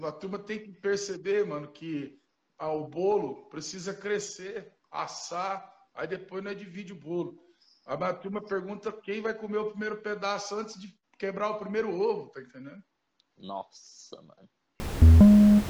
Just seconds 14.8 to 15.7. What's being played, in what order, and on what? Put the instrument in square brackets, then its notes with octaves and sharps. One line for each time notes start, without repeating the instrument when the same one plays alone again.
[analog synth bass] E2
G#3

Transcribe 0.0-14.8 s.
a turma tem que perceber, mano, que ah, o bolo precisa crescer, assar, aí depois não é divide o bolo. A turma pergunta quem vai comer o primeiro pedaço antes de quebrar o primeiro ovo, tá entendendo? Nossa, mano.